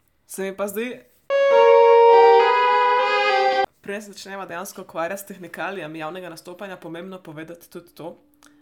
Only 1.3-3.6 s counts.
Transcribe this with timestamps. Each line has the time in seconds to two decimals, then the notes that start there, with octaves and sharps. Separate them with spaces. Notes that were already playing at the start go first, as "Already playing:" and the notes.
Already playing: C#5
1.51 A#4
2.10 G4
2.39 G#4 B4
2.99 G#4 C5
3.29 G4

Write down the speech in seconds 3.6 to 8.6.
prej se začnemo dejansko ukvarjati s tehnikalijami javnega nastopanja, pomembno povedati tudi to,